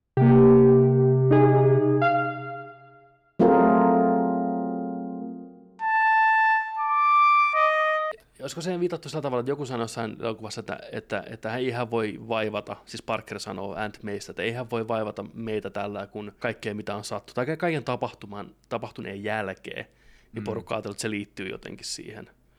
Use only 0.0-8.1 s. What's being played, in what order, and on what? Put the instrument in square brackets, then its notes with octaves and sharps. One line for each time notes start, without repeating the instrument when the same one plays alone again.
[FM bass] C3 [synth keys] A#3 G4
[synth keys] D#4 G#4
F5
[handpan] F#3 A3 C4 F4 G#4 A#4
[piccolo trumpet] A5
D6
D#5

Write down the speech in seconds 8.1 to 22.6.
Että... Olisiko se viitattu sillä tavalla, että joku sanoi jossain elokuvassa, että, että, että ei hän voi vaivata, siis Parker sanoo Ant meistä, että ei hän voi vaivata meitä tällä, kun kaikkea mitä on sattu, tai kaiken tapahtuman, tapahtuneen jälkeen, niin mm. porukka että se liittyy jotenkin siihen,